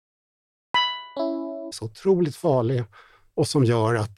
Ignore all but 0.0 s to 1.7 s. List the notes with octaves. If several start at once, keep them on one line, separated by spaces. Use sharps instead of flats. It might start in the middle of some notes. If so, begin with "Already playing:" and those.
B5
C#4 E4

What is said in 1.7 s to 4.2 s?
så otroligt farlig och som gör att